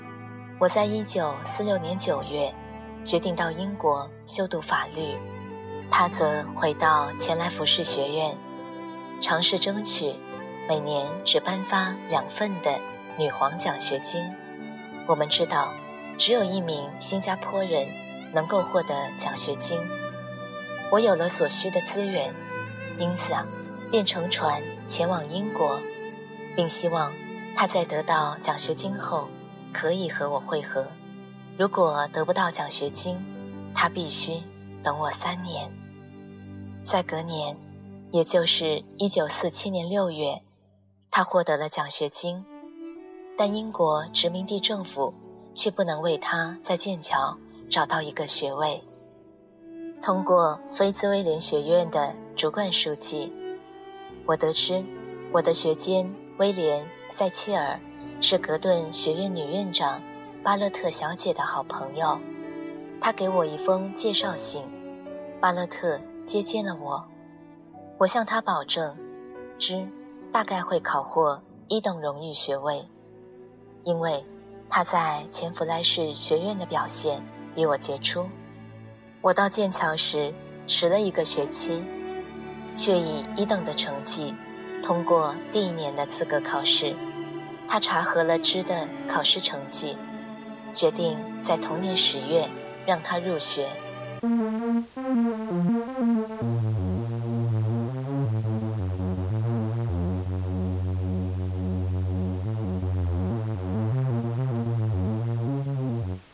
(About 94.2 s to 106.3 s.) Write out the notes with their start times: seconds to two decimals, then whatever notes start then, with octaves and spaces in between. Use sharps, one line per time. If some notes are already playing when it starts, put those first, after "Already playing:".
94.23 A#3
94.40 A3
94.59 A#3
94.96 C4
95.15 A#3
95.32 A3
95.51 F3
95.69 A#3
95.88 C4
96.01 A#3
96.15 A3
96.29 A3
96.42 A#2
96.61 A2
96.78 F#2
96.98 A#2
97.51 A2
97.71 A#2
97.88 C3
98.07 C#3
98.25 A2
98.44 A2
98.62 A2
98.80 F#2
98.99 F#2
99.17 F#2
99.30 A2
99.44 A#2
99.58 A2
99.72 A#2
99.89 F2
100.08 F#2
100.26 F#2
102.45 A2
102.65 F#2
102.82 F#2
103.01 F2
103.19 F#2
103.31 A#2
103.37 A2
103.55 F#2
103.74 A2
103.92 C3
104.10 A#2
104.24 A#2
104.38 C3
104.51 A#2
104.66 A#2
104.79 A2
104.93 F#2
105.07 A2
105.20 A#2
105.48 C#3
105.66 C#3
105.76 C3
105.89 A#2
106.02 F#2